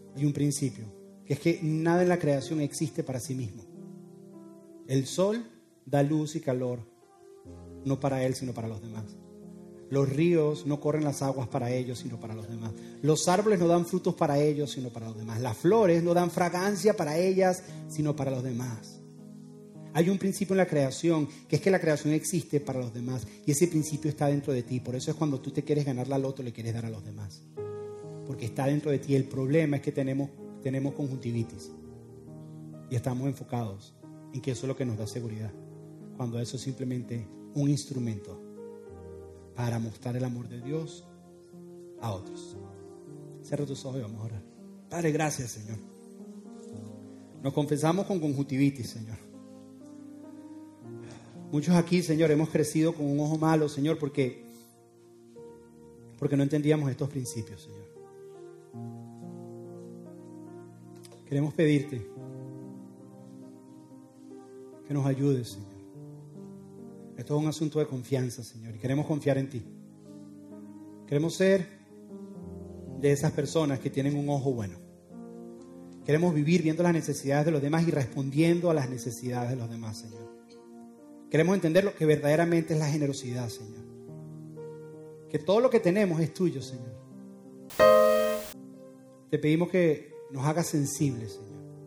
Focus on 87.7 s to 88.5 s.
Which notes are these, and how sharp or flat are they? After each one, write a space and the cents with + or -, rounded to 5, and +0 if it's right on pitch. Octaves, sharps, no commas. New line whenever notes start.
A3 +0 C5 +0 D#5 +0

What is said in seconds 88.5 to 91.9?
Te pedimos que nos hagas sensibles, Señor